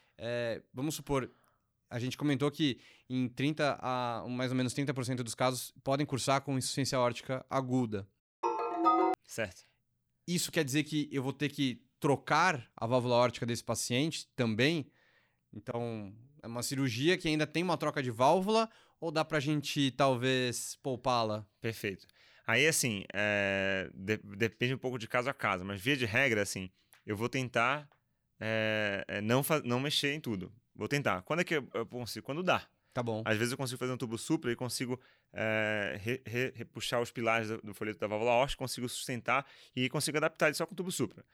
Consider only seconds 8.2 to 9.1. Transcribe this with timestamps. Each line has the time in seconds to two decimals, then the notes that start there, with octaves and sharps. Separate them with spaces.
8.43 F4 G#4 A#4 A5 A#5 C6
8.59 A4 A#4 F5 G5
8.71 E4 F5
8.83 E4 C5 F#5 A#5 D#6
8.98 F#4 B4 C5 F#5 A#5